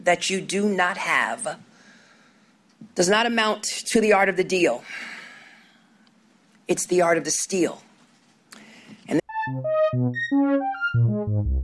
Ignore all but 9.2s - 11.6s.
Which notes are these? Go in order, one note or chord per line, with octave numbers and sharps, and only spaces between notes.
A5
C3
D#5
B2
A#6
C#4
G5
F6
A#2
G#3
G#2
C2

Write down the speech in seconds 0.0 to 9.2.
that you do not have does not amount to the art of the deal. It's the art of the steal. And